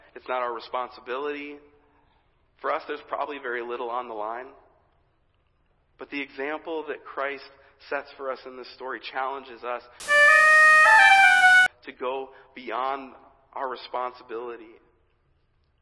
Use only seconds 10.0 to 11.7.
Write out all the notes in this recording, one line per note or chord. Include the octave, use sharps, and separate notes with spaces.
D5
D#5
A5
G5
G5
F#5
F#5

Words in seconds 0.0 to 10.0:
It's not our responsibility. For us, there's probably very little on the line. But the example that Christ sets for us in this story challenges us